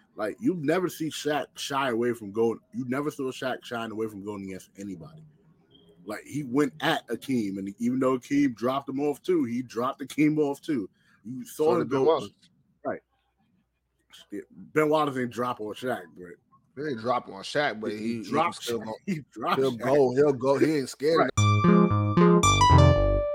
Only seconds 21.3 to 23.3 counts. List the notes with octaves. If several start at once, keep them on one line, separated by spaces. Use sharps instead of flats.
G#2 D6
F3 G#3
G#2
F3 G#3
G1 D6
B5
F2 C3 D#3
D5
G1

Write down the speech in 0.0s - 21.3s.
Like you never see Shaq shy away from going. You never saw Shaq shying away from going against anybody. Like he went at Akeem, and even though Akeem dropped him off too, he dropped Akeem off too. You saw So him go. Wallace. Ben Wallace ain't drop on Shaq, but He didn't drop on Shaq, but he, he, can dropped. still. He. He'll go. He'll go. He ain't scared Right.